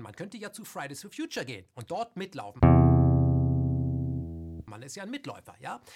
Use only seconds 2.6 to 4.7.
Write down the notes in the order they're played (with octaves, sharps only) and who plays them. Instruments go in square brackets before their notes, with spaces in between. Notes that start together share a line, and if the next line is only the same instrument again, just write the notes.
[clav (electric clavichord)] E2 [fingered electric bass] C3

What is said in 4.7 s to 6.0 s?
Man ist ja ein Mitläufer. Ja?